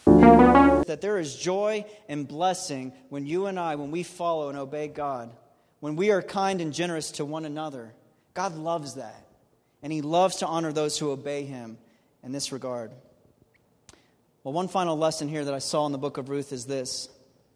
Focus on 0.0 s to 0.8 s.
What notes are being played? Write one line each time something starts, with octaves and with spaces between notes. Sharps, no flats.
D2 D3 F3
A#3
B3
C#4